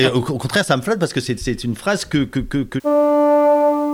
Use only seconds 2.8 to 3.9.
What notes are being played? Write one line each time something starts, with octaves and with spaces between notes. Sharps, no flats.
D4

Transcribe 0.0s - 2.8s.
au, contraire, ça me flatte parce que c'est- une phrase que, que, que, que